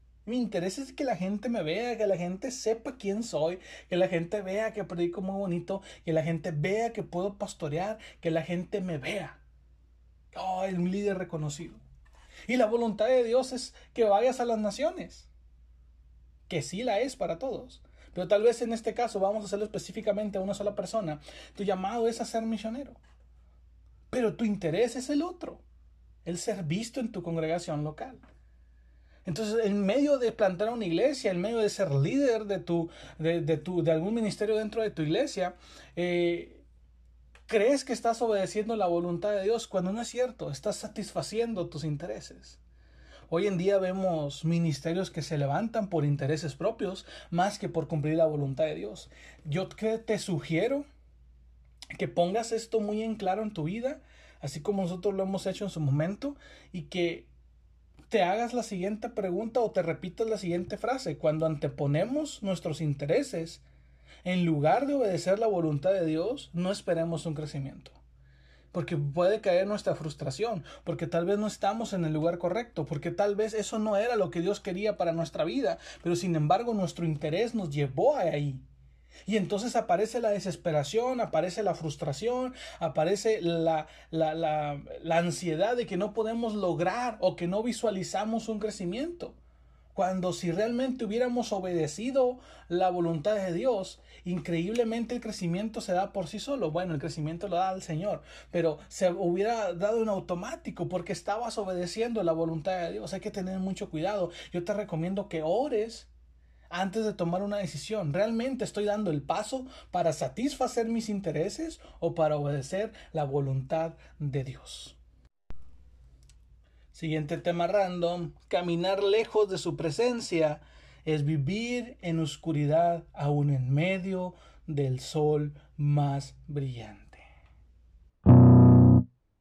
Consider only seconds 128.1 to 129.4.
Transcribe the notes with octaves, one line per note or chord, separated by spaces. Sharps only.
F#2 B2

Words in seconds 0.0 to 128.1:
Mi interés es que la gente me vea, que la gente sepa quién soy, que la gente vea que predico muy bonito, que la gente vea que puedo pastorear, que la gente me vea. Oh, es un líder reconocido. Y la voluntad de Dios es que vayas a las naciones, que sí la es para todos. Pero tal vez en este caso vamos a hacerlo específicamente a una sola persona. Tu llamado es a ser misionero. Pero tu interés es el otro, el ser visto en tu congregación local. Entonces, en medio de plantar una iglesia, en medio de ser líder de, tu, de, tu, de algún ministerio dentro de tu iglesia, eh, crees que estás obedeciendo la voluntad de Dios cuando no es cierto, estás satisfaciendo tus intereses. Hoy en día vemos ministerios que se levantan por intereses propios más que por cumplir la voluntad de Dios. Yo te sugiero que pongas esto muy en claro en tu vida, así como nosotros lo hemos hecho en su momento, y que te hagas la siguiente pregunta o te repitas la siguiente frase. Cuando anteponemos nuestros intereses, en lugar de obedecer la voluntad de Dios, no esperemos un crecimiento porque puede caer nuestra frustración, porque tal vez no estamos en el lugar correcto, porque tal vez eso no era lo que Dios quería para nuestra vida, pero sin embargo nuestro interés nos llevó ahí. Y entonces aparece la desesperación, aparece la frustración, aparece la, la, la, la, ansiedad de que no podemos lograr o que no visualizamos un crecimiento. Cuando si realmente hubiéramos obedecido la voluntad de Dios, increíblemente el crecimiento se da por sí solo. Bueno, el crecimiento lo da el Señor, pero se hubiera dado en automático porque estabas obedeciendo la voluntad de Dios. Hay que tener mucho cuidado. Yo te recomiendo que ores antes de tomar una decisión. ¿Realmente estoy dando el paso para satisfacer mis intereses o para obedecer la voluntad de Dios? Siguiente tema random. Caminar lejos de su presencia es vivir en oscuridad aún en medio del sol más brillante.